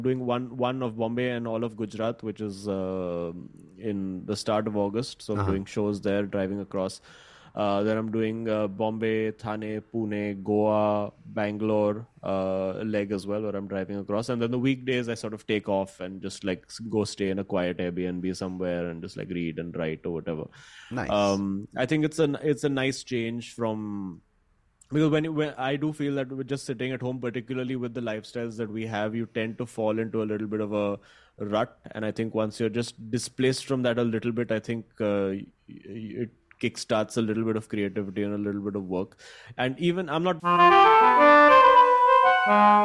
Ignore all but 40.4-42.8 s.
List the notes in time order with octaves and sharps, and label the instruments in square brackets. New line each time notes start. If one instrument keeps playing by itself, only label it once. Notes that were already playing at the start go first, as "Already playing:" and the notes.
[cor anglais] F3
F4
G4
A4
B3
D4
C5
B4
B4
C5
F#5
G#3